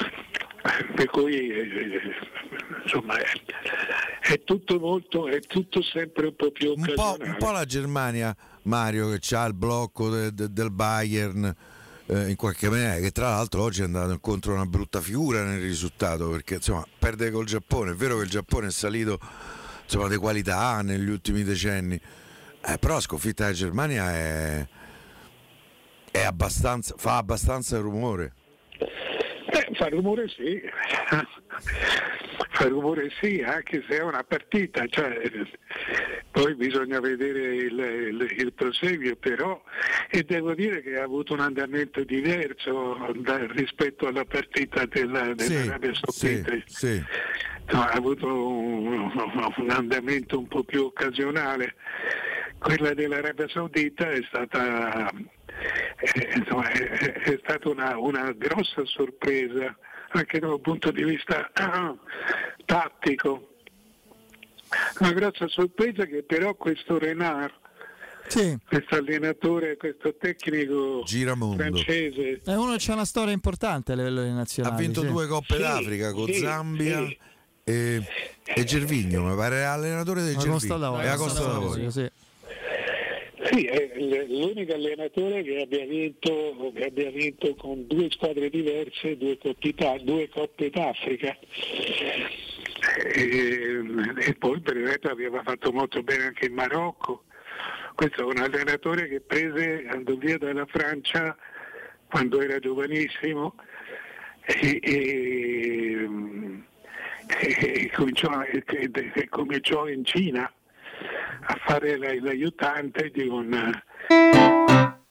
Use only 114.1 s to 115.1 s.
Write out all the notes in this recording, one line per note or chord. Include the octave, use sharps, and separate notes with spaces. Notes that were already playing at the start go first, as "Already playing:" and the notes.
Already playing: E4
D3 A3 C4
C3 G3 C4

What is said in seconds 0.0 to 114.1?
Per cui eh, insomma è, tutto molto, è tutto sempre un po' più Un po', un po' la Germania, Mario, che ha il blocco de- de- del Bayern. eh, in qualche maniera, che tra l'altro oggi è andato incontro a una brutta figura nel risultato perché insomma perde col Giappone. È vero che il Giappone è salito insomma, di qualità negli ultimi decenni, eh, però la sconfitta della Germania è, è abbastanza, fa abbastanza rumore. Fa rumore sì, fa rumore sì, anche se è una partita, cioè, poi bisogna vedere il, il- il proseguio però e devo dire che ha avuto un andamento diverso da- rispetto alla partita della, dell'Arabia Saudita. sì. No, ha avuto un, un andamento un po' più occasionale. Quella dell'Arabia Saudita è stata, eh, insomma, è, è stata una, una grossa sorpresa anche da un punto di vista ah, tattico. Una grossa sorpresa che però questo Renard, questo allenatore, questo tecnico Giramondo. francese, È uno che c'ha una storia importante a livello nazionale. Ha vinto sì. due Coppe Sì, d'Africa con sì, Zambia sì. e, e Gervigno, mi pare allenatore del La Costa Gervigno. d'Avorio. Costa d'Avorio. Sì. Sì, è l'unico allenatore che abbia vinto, che abbia vinto con due squadre diverse due, Coppe Ita- due Coppe d'Africa. E, e poi per il resto aveva fatto molto bene anche in Marocco. Questo è un allenatore che prese, andò via dalla Francia quando era giovanissimo e, e- e cominciò, cominciò in Cina a fare la- l'aiutante di un,